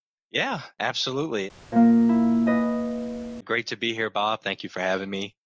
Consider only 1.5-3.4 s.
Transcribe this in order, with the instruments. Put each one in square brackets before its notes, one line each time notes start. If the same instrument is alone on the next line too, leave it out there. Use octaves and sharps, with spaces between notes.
[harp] A#2 A#3
E4
B4 D#5 G#5